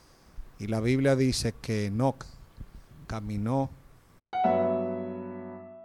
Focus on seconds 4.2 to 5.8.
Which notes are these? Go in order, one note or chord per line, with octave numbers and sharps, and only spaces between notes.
F#5
G2 F#3 B3 E5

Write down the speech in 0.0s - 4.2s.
Y la Biblia dice que Enoch caminó